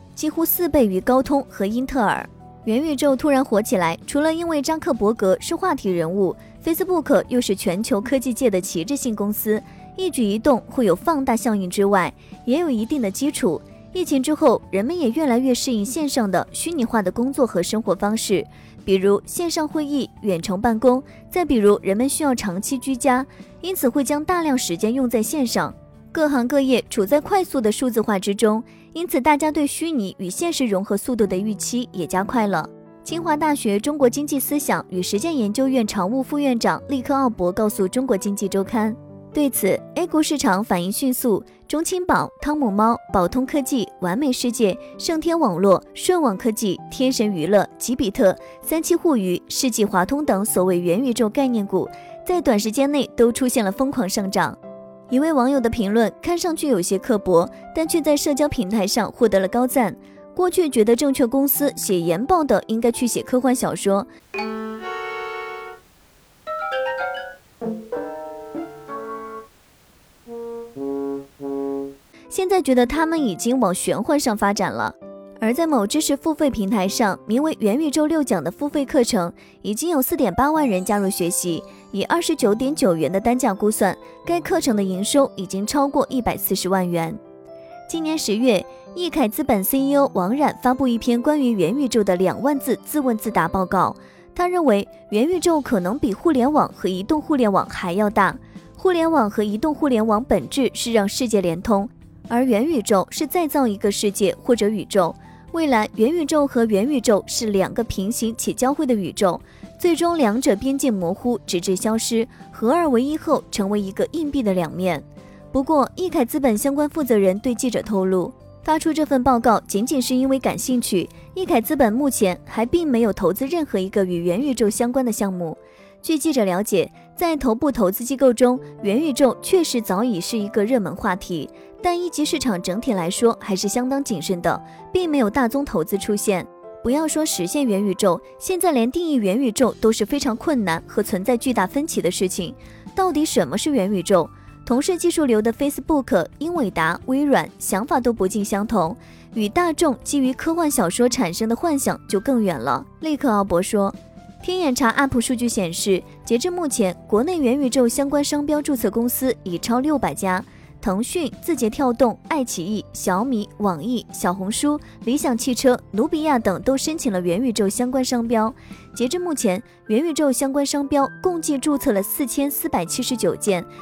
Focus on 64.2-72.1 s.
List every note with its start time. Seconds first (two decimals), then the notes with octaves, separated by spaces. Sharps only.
64.34 A3 G4 G#5
64.81 F#4 A4 A#4 C#5
66.47 D#5 E6
66.59 G5 E6 F6
66.72 C5 G5 G6 G#6 F7 G7
66.85 G#5 A#5 G6 A#6 F7
66.98 C#5 F5 F#5 G#5 F6 G6
67.14 F#6 G#6 F#7
67.61 F3 A3 A#3
67.92 D#3 D4 A4 B4
68.55 D3 E4 F5
68.88 A3 C#4
70.28 A#3
70.77 C#3
71.41 C#3